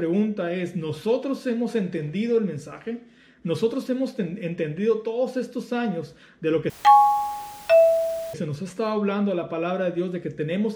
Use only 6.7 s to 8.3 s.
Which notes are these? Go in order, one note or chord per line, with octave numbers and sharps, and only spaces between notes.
G#5 C#6
E5